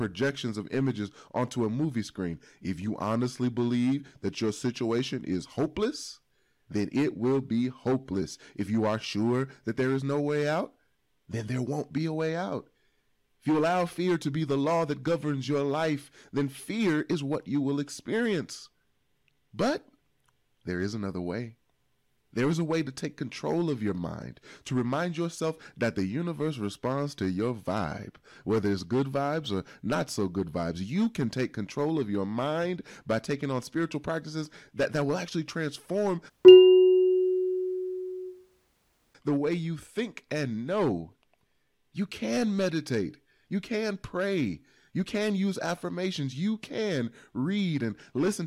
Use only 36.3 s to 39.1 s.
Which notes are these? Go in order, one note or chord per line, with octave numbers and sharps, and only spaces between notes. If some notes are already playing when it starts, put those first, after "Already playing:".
F#4 F7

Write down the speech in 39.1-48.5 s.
the way you think and know. You can meditate. You can pray. You can use affirmations. You can read and listen